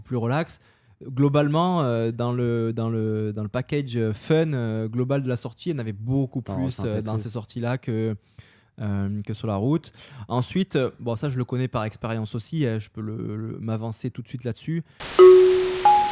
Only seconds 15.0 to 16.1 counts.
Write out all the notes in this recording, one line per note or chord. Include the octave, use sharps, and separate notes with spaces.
F#4
G#5